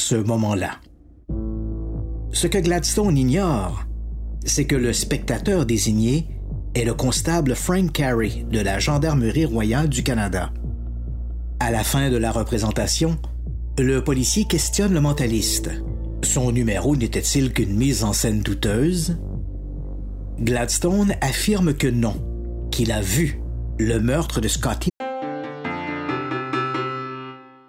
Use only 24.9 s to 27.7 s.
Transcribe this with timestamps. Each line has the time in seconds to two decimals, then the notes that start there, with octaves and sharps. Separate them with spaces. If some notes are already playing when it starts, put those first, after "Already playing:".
25.00 C4
25.22 D3
25.44 D3
25.64 F2
25.87 D3
26.09 C3
26.31 C3
26.53 C3
26.74 C3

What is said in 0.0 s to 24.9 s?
ce moment-là. Ce que Gladstone ignore, c'est que le spectateur désigné est le constable Frank Carey de la Gendarmerie royale du Canada. À la fin de la représentation, le policier questionne le mentaliste. Son numéro n'était-il qu'une mise en scène douteuse? Gladstone affirme que non, qu'il a vu le meurtre de Scotty